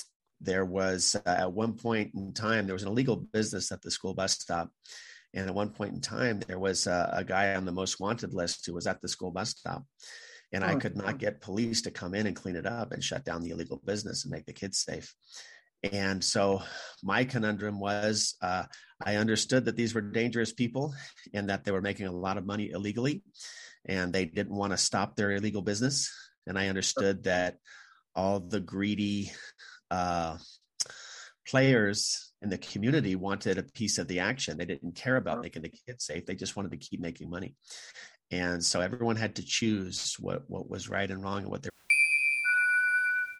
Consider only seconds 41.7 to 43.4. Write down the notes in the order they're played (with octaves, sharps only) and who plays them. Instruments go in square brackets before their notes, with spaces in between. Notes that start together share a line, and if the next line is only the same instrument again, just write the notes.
[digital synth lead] D7 [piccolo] D#7
[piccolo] F#6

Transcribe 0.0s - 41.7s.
there was uh, at one point in time there was an illegal business at the school bus stop. And at one point in time there was a, a guy on the most wanted list who was at the school bus stop. And oh, i could not get police to come in and clean it up and shut down the illegal business and make the kids safe and so my conundrum was uh, i understood that these were dangerous people and that they were making a lot of money illegally and they didn't want to stop their illegal business and i understood that all the greedy uh, players in the community wanted a piece of the action. They didn't care about making the kids safe. They just wanted to keep making money. And so everyone had to choose what, what was right and wrong and what they